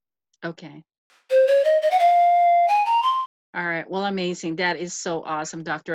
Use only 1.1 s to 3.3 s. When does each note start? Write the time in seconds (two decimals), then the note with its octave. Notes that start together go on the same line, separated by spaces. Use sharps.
1.30 C5
1.47 C#5
1.64 D#5
1.82 D#5
1.91 F#5
1.99 F5
2.68 G#5
2.85 A#5
3.03 C6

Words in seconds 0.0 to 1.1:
Okay.